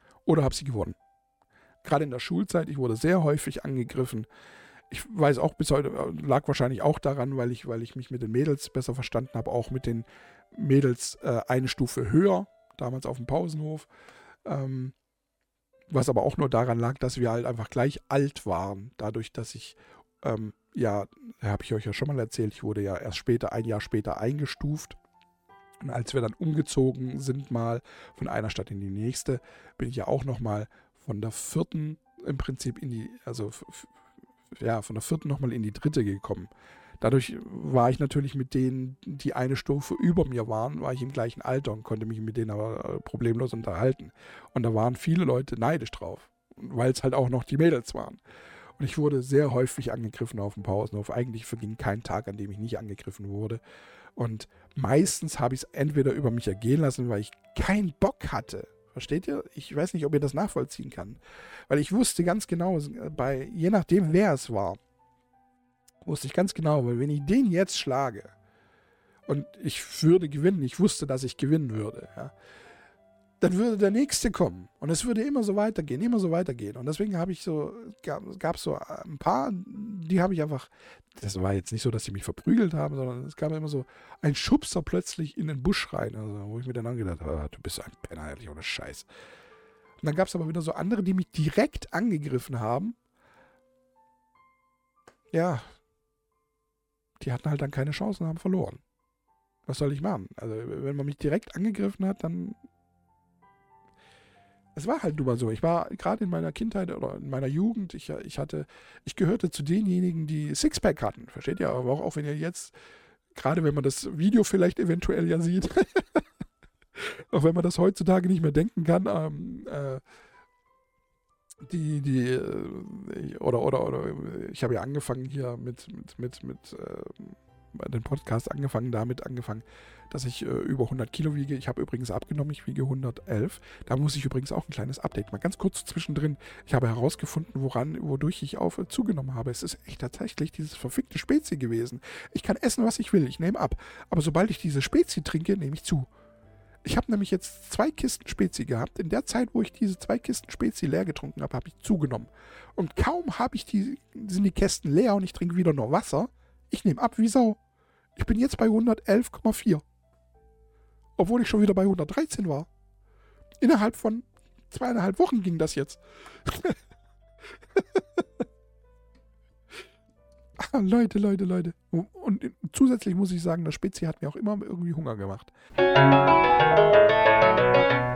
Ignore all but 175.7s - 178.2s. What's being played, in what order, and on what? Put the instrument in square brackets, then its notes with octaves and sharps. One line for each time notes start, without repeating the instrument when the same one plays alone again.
[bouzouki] C#4 [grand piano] F#4
[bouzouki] C#3 [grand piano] E5
[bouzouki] F#3 [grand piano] G#5
[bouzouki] E4 [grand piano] G#5
[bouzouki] B3
[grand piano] G#5
[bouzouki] D#3
[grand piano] E5
[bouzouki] G#3
[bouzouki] A2 [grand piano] D#5
[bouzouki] A3
[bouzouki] A2 [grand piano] C#5
[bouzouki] F#3
[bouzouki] B2 [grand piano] B4
[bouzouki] C#4
B2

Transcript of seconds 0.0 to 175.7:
oder habe sie gewonnen. Gerade in der Schulzeit, ich wurde sehr häufig angegriffen ich weiß auch bis heute, äh, lag wahrscheinlich auch daran, weil ich, weil ich mich mit den Mädels besser verstanden habe, auch mit den Mädels äh, eine Stufe höher, damals auf dem Pausenhof. Ähm, was aber auch nur daran lag, dass wir halt einfach gleich alt waren. Dadurch, dass ich, ähm, ja, habe ich euch ja schon mal erzählt, ich wurde ja erst später, ein Jahr später eingestuft. Und als wir dann umgezogen sind, mal von einer Stadt in die nächste, bin ich ja auch nochmal von der vierten im Prinzip in die, also ja, von der vierten nochmal in die dritte gekommen. Dadurch war ich natürlich mit denen, die eine Stufe über mir waren, war ich im gleichen Alter und konnte mich mit denen aber äh, problemlos unterhalten. Und da waren viele Leute neidisch drauf, weil es halt auch noch die Mädels waren. Und ich wurde sehr häufig angegriffen auf dem Pausenhof. Eigentlich verging kein Tag, an dem ich nicht angegriffen wurde. Und meistens habe ich es entweder über mich ergehen lassen, weil ich keinen Bock hatte, Versteht ihr? Ich weiß nicht, ob ihr das nachvollziehen kann. Weil ich wusste ganz genau, bei, je nachdem wer es war, wusste ich ganz genau, weil wenn ich den jetzt schlage und ich würde gewinnen, ich wusste, dass ich gewinnen würde, ja, dann würde der nächste kommen. Und es würde immer so weitergehen, immer so weitergehen. Und deswegen habe ich so, gab es so ein paar, die habe ich einfach, das war jetzt nicht so, dass sie mich verprügelt haben, sondern es gab immer so ein Schubser plötzlich in den Busch rein, also, wo ich mir dann angedacht habe, ah, du bist ein Penner, ehrlich, ohne Scheiß. Und dann gab es aber wieder so andere, die mich direkt angegriffen haben. Ja, die hatten halt dann keine Chance und haben verloren. Was soll ich machen? Also, wenn man mich direkt angegriffen hat, dann es war halt nun mal so. Ich war gerade in meiner Kindheit oder in meiner Jugend, ich, ich hatte, ich gehörte zu denjenigen, die Sixpack hatten. Versteht ihr? Aber auch, auch wenn ihr jetzt, gerade wenn man das Video vielleicht eventuell ja sieht, auch wenn man das heutzutage nicht mehr denken kann, ähm, äh, die, die, äh, oder, oder, oder, ich habe ja angefangen hier mit, mit, mit, mit, äh, den Podcast angefangen, damit angefangen, dass ich äh, über 100 Kilo wiege. Ich habe übrigens abgenommen, ich wiege 111. Da muss ich übrigens auch ein kleines Update. Mal ganz kurz zwischendrin. Ich habe herausgefunden, woran, wodurch ich auf äh, zugenommen habe. Es ist echt tatsächlich dieses verfickte Spezi gewesen. Ich kann essen, was ich will. Ich nehme ab. Aber sobald ich diese Spezi trinke, nehme ich zu. Ich habe nämlich jetzt zwei Kisten Spezi gehabt. In der Zeit, wo ich diese zwei Kisten Spezi leer getrunken habe, habe ich zugenommen. Und kaum habe ich die, sind die Kästen leer und ich trinke wieder nur Wasser, ich nehme ab wie Sau. Ich bin jetzt bei 111,4. Obwohl ich schon wieder bei 113 war. Innerhalb von zweieinhalb Wochen ging das jetzt. ah, Leute, Leute, Leute. Und zusätzlich muss ich sagen, das Spezi hat mir auch immer irgendwie Hunger gemacht.